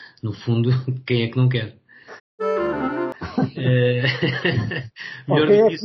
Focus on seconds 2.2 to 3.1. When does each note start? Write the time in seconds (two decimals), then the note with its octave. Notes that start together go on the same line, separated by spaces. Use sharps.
2.41 G3 A4
2.58 D2 F4
2.68 F4
2.73 C3 D4
2.81 C4
2.89 C3 D4
2.97 F4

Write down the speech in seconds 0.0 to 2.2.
no fundo, quem é que não quer?